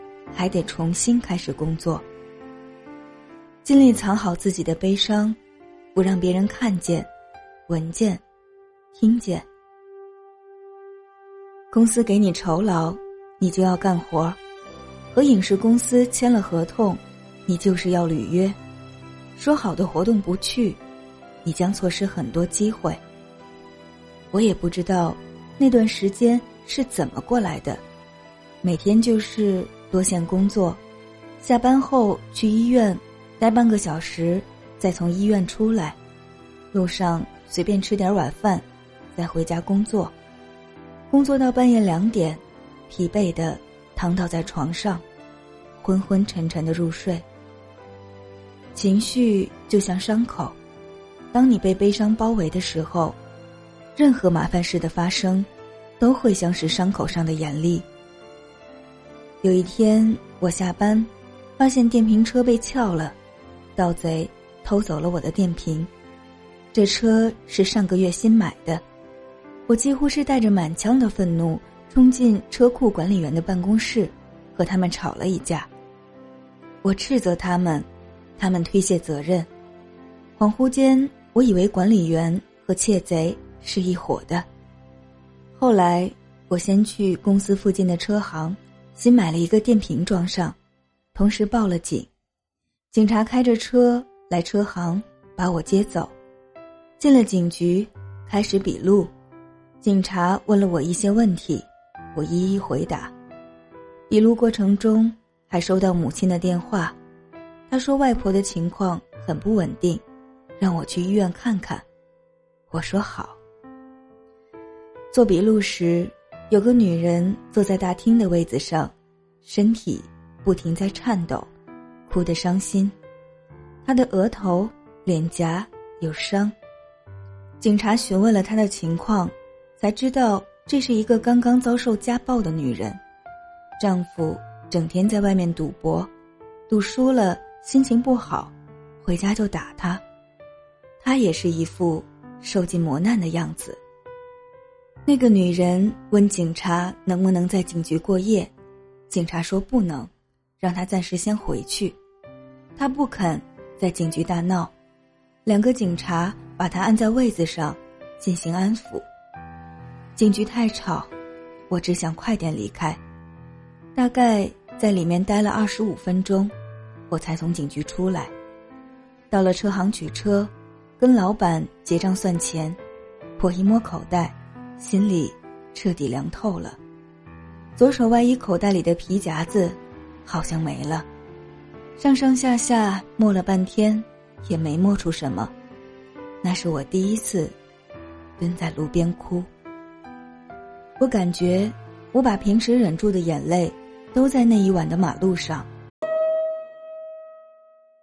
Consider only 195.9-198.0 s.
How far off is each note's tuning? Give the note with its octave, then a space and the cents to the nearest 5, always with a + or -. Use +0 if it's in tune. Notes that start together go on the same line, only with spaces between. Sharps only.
D#5 +40